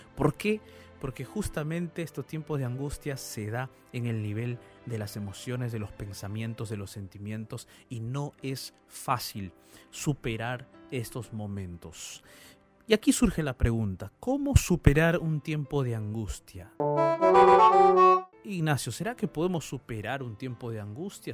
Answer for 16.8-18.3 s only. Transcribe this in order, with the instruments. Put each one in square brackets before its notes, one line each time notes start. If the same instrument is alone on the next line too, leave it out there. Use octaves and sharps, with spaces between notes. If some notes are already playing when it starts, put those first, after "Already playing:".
Already playing: [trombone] D3
[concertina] E4
[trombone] F#3 [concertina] E4
[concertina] G4 B4
G4 B4
F#4 A4
[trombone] F#3 [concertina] G4
[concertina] F#4